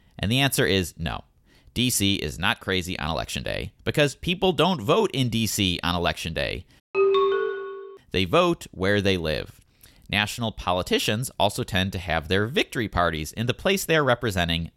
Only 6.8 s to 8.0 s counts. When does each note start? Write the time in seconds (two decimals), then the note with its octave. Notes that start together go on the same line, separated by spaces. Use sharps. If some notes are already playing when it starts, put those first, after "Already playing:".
6.95 G4
7.14 C#6
7.32 A4